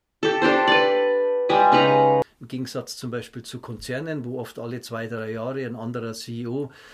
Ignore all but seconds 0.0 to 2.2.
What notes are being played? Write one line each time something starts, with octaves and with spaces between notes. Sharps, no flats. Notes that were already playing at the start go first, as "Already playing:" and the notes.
G4 A4
D4 G4 A4 C5
B4 D5
G3 G#3 G4 G#4
C#3 D#4 B4 A#5